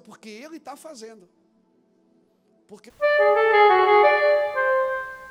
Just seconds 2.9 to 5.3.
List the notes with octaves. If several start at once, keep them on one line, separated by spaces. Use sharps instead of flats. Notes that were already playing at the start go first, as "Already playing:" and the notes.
D5
G#4
A4
G#4
F#4
G#4
D5
C5